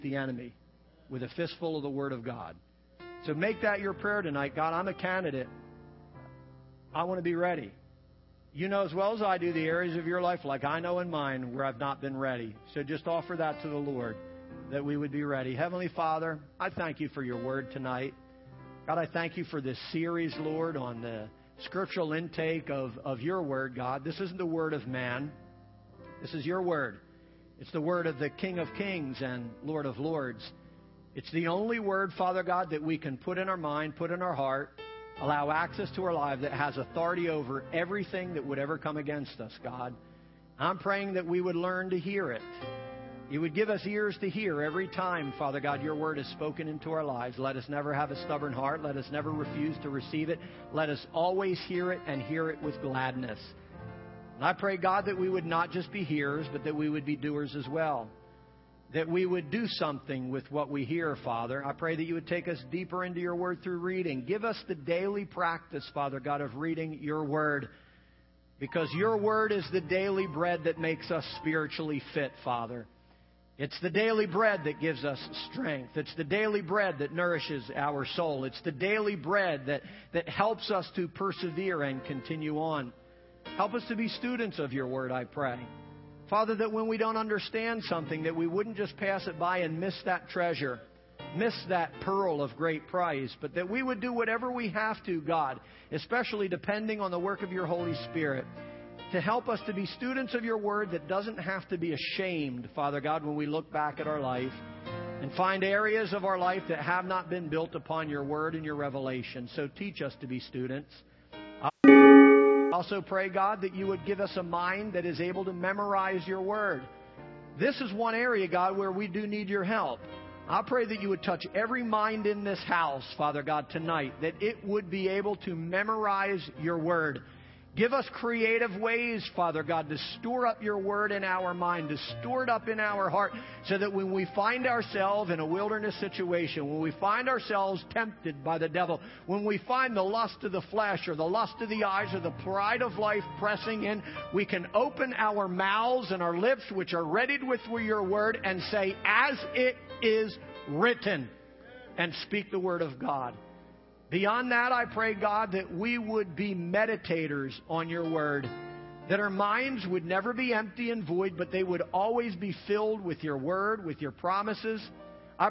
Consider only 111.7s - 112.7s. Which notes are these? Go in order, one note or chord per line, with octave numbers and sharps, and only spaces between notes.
C#4 G#4